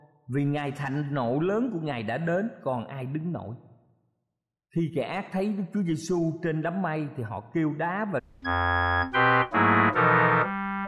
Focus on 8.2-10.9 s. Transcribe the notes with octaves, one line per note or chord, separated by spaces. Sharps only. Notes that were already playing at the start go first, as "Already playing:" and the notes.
F2 G#6
B2 C4 G4 B4 G5 C6
G#2 F#3 A3 A#3 E4 G#4
B2 E3 F3 D#4 A4 A#4
G3